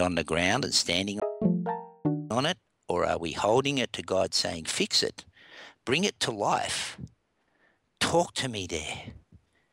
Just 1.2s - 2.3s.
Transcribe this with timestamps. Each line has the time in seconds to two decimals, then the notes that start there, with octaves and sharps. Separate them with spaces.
1.22 G#4 D#5 E5 A#5
1.42 F3 G3 A3
1.66 A#4 F5 G5 A5 A#5
2.05 D#3 D4 F#4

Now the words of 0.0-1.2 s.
on the ground and standing